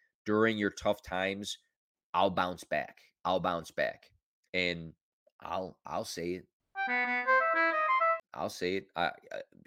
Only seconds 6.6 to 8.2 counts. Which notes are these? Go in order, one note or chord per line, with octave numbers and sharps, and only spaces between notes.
G5
B3
B3
C5
E5
E4
D#5
C6
E5